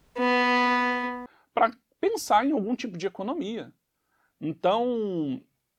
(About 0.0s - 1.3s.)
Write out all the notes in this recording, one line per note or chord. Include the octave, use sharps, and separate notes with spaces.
B3